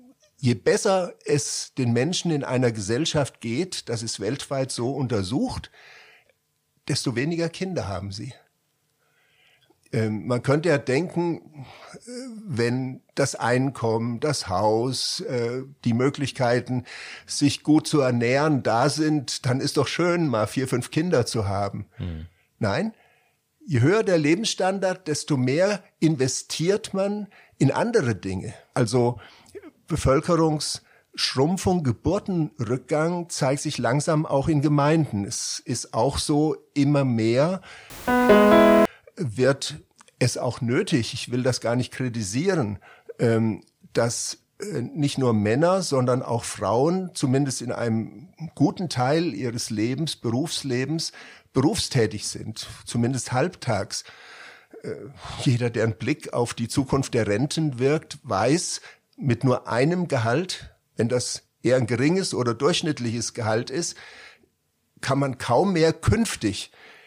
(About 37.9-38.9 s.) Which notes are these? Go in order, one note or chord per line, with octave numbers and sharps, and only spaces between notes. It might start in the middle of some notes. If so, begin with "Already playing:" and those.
B3
G#3
E4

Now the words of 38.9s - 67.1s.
wird es auch nötig, ich will das gar nicht kritisieren, ähm, dass äh, nicht nur Männer, sondern auch Frauen, zumindest in einem guten Teil ihres Lebens, Berufslebens, berufstätig sind, zumindest halbtags. Äh, jeder, der einen Blick auf die Zukunft der Renten wirkt, weiß, mit nur einem Gehalt, wenn das eher ein geringes oder durchschnittliches Gehalt ist, kann man kaum mehr künftig